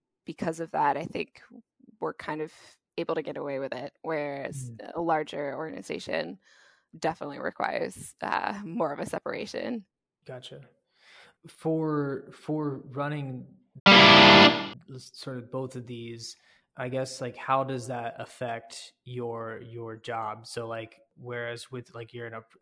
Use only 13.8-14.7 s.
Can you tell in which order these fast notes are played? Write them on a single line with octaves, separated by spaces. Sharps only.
G3 A#3 E4 D4